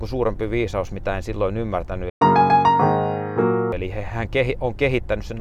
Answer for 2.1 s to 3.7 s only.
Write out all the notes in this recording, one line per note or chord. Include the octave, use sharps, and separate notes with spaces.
F#2 C#3 A#3 A#5
G#5
G#5
A#5
G#2 D#3 A#3
A#2 F#3 A#3